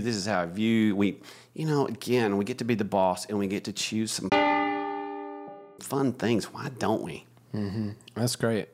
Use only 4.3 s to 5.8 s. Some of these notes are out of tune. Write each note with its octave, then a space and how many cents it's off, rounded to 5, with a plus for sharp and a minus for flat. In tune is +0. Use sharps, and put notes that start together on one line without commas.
D4 +0 G4 +45